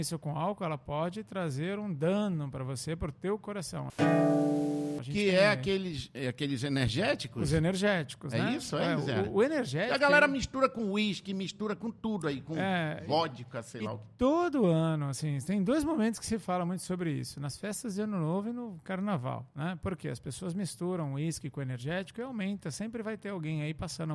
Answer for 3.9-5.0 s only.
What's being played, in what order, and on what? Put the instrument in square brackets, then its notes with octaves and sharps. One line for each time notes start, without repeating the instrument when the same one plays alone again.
[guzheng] D3 E3 G3 D5 D#5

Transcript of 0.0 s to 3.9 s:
isso com álcool, ela pode trazer um dano para você, para o teu coração.